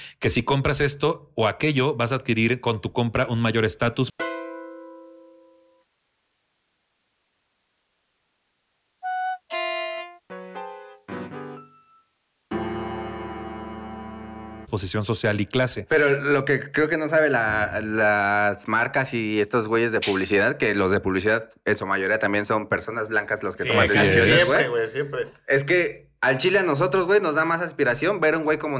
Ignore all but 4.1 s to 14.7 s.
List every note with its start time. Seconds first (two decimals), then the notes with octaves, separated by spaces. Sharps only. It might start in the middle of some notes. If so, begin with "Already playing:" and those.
4.19 E4 B4 C5
9.03 F#5
9.50 F4 E5
10.30 F#3 B4 C#5
10.55 G#4 B4 C5 G5 A5
11.08 G2 A#2 D#3 F#3 B3
11.31 D3 B3 G4 G#4
11.57 E6
12.51 D#1 A2 F3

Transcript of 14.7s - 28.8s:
posición social y clase. Pero lo que creo que no sabe la- las marcas y estos güeyes de publicidad, que los de publicidad en su mayoría también son personas blancas los que Sí, toman sí, decisiones, siempre, güey. güey, siempre. Es que al Chile a nosotros, güey, nos da más aspiración ver un güey como